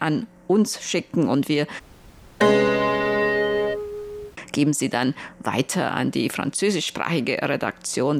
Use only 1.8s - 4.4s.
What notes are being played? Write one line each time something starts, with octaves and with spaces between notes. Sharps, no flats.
C3 G#3 B3 C#4 G#4 D#5 C6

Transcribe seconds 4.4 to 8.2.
geben sie dann weiter an die französischsprachige Redaktion.